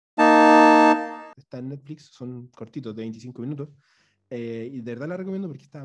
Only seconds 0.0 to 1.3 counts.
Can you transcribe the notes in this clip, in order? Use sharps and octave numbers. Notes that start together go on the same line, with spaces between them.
A#3 D#4 A5